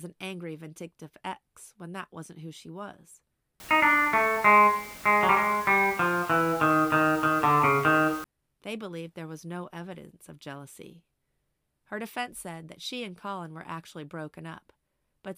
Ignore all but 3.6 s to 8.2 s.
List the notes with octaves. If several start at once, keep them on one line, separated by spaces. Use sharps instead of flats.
D#4
D4
A3
G#3
G#3
F#3
G3
G#3
G3
F3
E3
D#3
D#3
D#3
D3
C#3
D#3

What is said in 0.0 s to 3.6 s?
an angry, vindictive ex when that wasn't who she was.